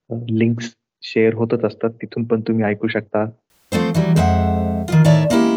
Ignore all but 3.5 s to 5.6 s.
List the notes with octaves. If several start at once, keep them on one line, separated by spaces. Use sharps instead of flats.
F3 A3 C4 C5
E3 F#3 G3
F2 G#3 C5 E5 F#5
D#3 F3 F4
A2 D#3 C#5 D5 E5 A5
G#3 A#3 C#4 E4 G4